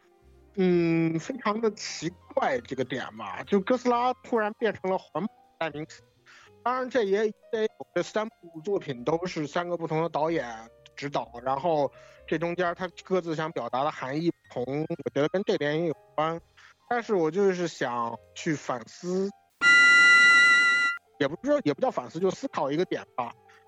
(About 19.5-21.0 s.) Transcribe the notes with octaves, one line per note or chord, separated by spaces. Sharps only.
F6 B6